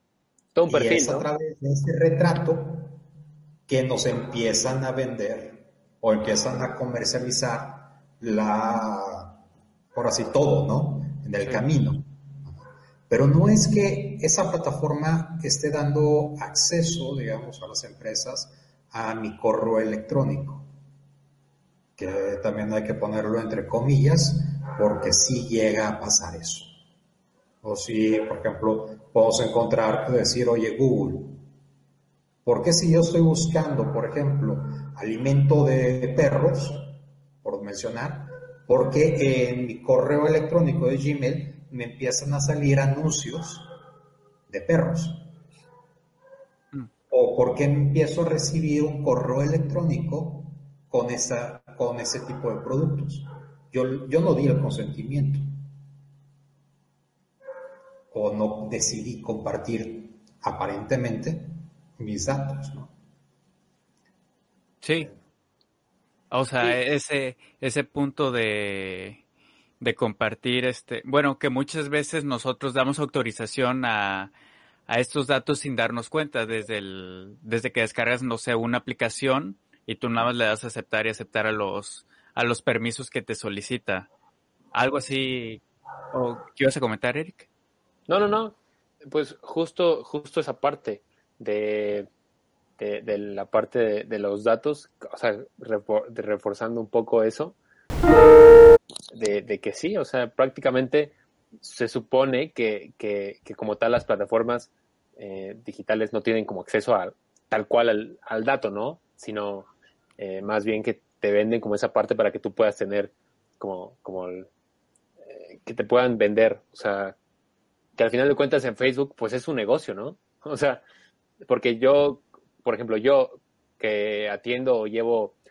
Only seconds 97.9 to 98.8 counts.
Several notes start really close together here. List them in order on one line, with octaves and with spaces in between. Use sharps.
F4 D#4 A#4 A4